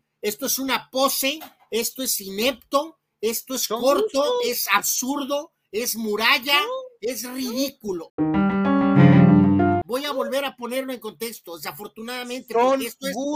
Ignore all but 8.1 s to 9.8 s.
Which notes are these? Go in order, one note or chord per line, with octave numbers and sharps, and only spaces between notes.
D#3
G3
G3
C#4
G3
G2 C#3 F3
G3
G2
G2
F4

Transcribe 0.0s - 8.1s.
esto es una pose, esto es inepto, esto es corto, es absurdo, es muralla, es ridículo.